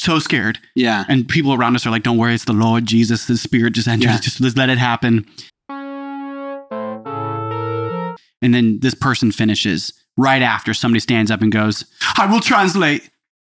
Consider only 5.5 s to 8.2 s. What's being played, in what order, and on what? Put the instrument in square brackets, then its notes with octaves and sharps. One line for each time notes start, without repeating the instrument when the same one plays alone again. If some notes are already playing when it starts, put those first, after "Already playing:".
[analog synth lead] C#4
[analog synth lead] A2 [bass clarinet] C5
[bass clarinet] A2 [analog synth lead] C#3 [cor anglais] A4
[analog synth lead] A#4
[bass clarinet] F3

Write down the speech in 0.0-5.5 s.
So scared. Yeah. And people around us are like, don't worry, it's the Lord Jesus. The Spirit just enters. Yeah. Just, just let it happen.